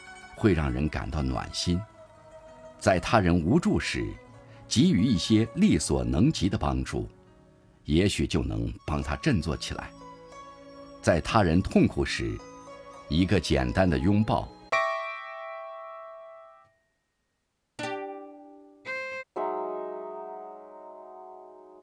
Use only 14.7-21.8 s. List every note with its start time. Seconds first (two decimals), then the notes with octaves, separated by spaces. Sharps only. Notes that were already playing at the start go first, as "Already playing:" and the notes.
14.72 E5 G5 C#6 D6 A#6 D7
17.79 D4 G4
18.85 C5
19.36 F#3 G#3 D#4 E5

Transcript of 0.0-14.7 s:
会让人感到暖心；在他人无助时，给予一些力所能及的帮助，也许就能帮他振作起来；在他人痛苦时，一个简单的拥抱，